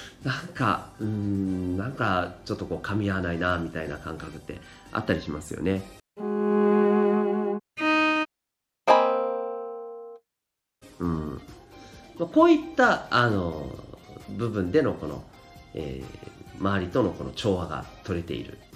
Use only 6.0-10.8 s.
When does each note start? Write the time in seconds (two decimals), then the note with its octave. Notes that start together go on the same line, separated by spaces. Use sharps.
6.22 G#3 F#4
7.79 D#4
8.87 A#3 C4 D#5 G#5 B5